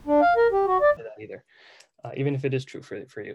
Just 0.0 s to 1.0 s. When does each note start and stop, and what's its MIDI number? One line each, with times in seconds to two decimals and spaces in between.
0.07 0.21 62
0.22 0.34 77
0.36 0.47 70
0.52 0.66 67
0.66 0.78 66
0.81 0.90 74